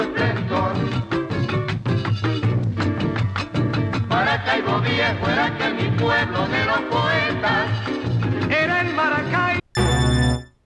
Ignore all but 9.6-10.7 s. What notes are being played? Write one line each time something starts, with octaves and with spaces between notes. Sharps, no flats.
C#2 B2 A6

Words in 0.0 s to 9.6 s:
esplendor. Maracaibo viejo era aquel mi pueblo de los poetas.